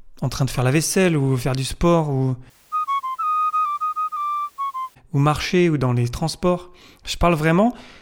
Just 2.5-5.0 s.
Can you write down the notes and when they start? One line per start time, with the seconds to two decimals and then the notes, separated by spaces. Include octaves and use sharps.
2.72 D#6
2.87 C#6
3.03 C6
3.19 E6
3.23 D#6
3.53 D#6
3.65 D6
3.81 D#6
3.96 D#6
4.12 D#6
4.16 D6
4.58 C#6
4.74 C6